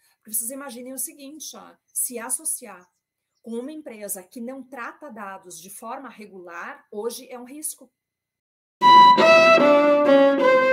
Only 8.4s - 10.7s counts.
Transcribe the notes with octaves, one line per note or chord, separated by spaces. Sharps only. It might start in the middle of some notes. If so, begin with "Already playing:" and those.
B5
E5
D4
C#4
C5